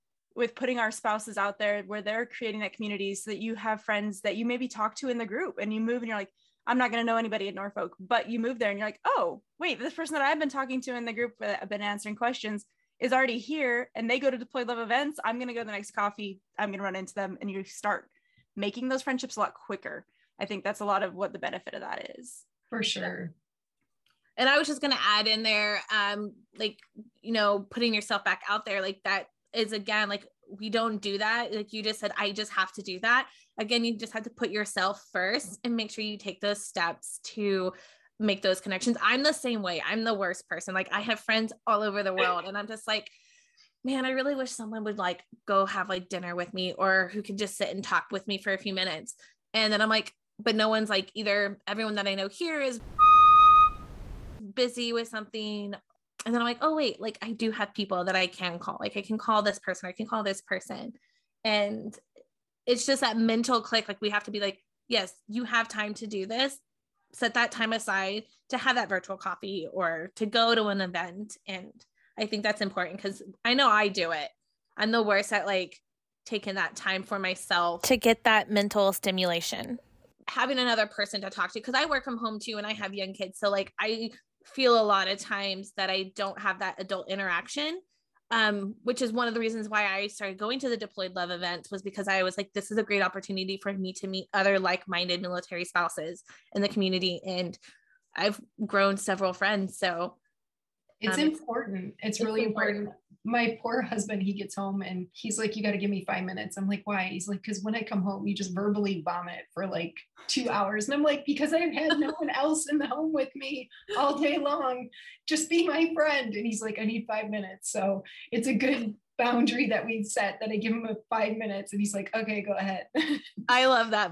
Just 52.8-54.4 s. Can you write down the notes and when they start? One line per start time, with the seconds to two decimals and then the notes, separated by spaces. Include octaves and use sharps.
52.99 D#6